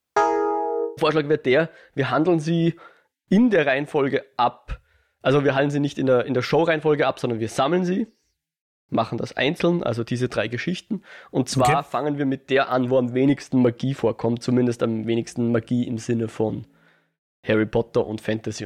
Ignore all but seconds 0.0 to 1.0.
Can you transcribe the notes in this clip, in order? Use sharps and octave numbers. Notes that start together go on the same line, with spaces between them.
E4 G#4 A#4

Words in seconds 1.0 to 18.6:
Vorschlag wäre der, wir handeln sie in der Reihenfolge ab. Also wir handeln sie nicht in der, in der Show-Reihenfolge ab, sondern wir sammeln sie machen das einzeln, also diese drei Geschichten. Und zwar okay. fangen wir mit der an, wo am wenigsten Magie vorkommt, zumindest am wenigsten Magie im Sinne von Harry Potter und Fantasy